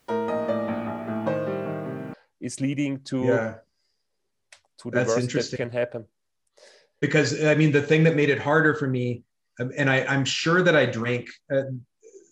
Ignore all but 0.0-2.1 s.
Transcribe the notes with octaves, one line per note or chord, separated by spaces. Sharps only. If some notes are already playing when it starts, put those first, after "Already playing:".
A2 A#4
A#1 D#5
A2 D5
A#1
A#1
A2
D#3 C5
G3
D#3
C3